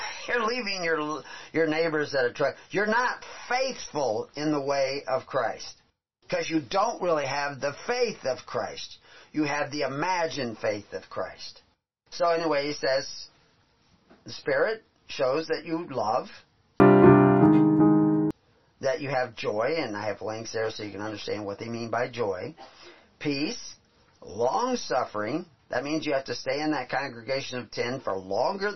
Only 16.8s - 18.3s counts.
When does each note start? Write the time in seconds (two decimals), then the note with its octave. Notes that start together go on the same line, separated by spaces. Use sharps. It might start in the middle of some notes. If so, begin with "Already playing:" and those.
Already playing: C3 G3 D4 F4
17.02 C3 G3 D4 F4
17.40 D#3 G#3 D#4
17.79 D#3 G#3 D#4